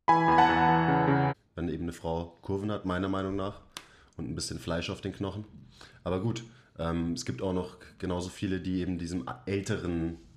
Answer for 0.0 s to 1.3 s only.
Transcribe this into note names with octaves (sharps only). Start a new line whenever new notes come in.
E3 G#5 B5
E2 G#5
F#5 A5
E2
E3
C#3
C#3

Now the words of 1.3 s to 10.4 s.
wenn eben eine Frau Kurven hat, meiner Meinung nach, und ein bisschen Fleisch auf den Knochen. Aber gut, ähm, es gibt auch noch genauso viele, die eben diesem älteren